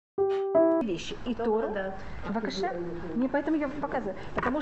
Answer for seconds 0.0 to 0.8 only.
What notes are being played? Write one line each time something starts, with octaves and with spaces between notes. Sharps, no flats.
G4
E4